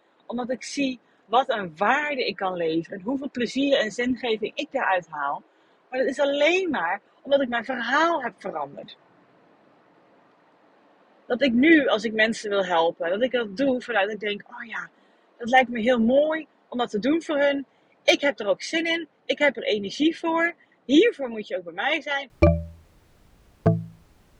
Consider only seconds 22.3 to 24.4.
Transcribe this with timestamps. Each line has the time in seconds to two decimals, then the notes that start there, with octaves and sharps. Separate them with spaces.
22.42 E2 E3 D5
23.66 A2 E3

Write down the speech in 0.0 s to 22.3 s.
Omdat ik zie wat een waarde ik kan leveren. En hoeveel plezier en zingeving ik daaruit haal. Maar dat is alleen maar omdat ik mijn verhaal heb veranderd. Dat ik nu, als ik mensen wil helpen, dat ik dat doe vanuit dat ik denk, oh ja, dat lijkt me heel mooi om dat te doen voor hun. Ik heb er ook zin in. Ik heb er energie voor. Hiervoor moet je ook bij mij zijn.